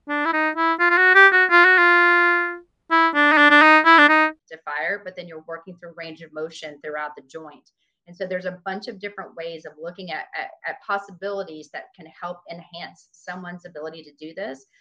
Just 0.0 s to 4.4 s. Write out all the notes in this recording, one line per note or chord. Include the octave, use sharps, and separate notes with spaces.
D4
E4
D#4
E4
F4
F4
F#4
G4
F#4
F4
F#4
F4
E4
D4
D#4
D4
D4
D#4
E4
D4
D#4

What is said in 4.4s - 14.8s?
to fire, but then you're working through range of motion throughout the joint. And so there's a bunch of different ways of looking at, at, at, possibilities that can help enhance someone's ability to do this.